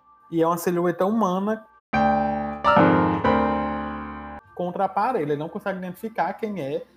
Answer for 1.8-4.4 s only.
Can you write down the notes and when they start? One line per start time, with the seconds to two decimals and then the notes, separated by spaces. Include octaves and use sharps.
1.93 D2 G5
2.64 D5 A#5 E6 F6
2.77 F2 G#2 D#3 C4
3.24 D2 C4 A#4 B5